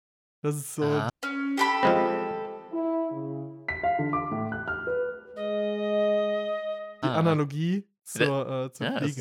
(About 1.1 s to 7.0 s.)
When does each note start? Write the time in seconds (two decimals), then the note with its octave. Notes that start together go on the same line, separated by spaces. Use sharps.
1.23 C#4
1.57 G4 A4 B5
1.83 F3 G#3 C4
2.73 E4
3.11 C#3
3.68 B6
3.83 F5
3.99 D3
4.13 D6
4.32 A2
4.52 F#6
4.68 F6
4.87 B4
5.36 G#3 D#5